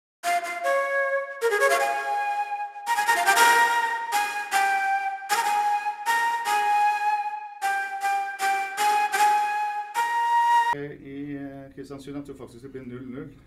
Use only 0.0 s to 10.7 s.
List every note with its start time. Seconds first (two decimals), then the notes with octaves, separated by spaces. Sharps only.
0.24 F5
0.44 F5
0.64 C#5
1.42 A#4
1.50 G#4
1.60 C#5
1.70 F5
1.80 G#5
2.87 A#5
2.96 G#5
3.07 A#5
3.16 F5
3.26 G5
3.36 A#5
4.13 G#5
4.53 G5
5.30 G#5
5.36 A#5
5.45 G#5
6.07 A#5
6.46 G#5
7.62 G5
8.02 G5
8.40 G5
8.78 G#5
9.13 G5
9.18 G#5
9.96 A#5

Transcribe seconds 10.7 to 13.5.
i, Kristiansund. Jeg tror faktisk det blir 0-0.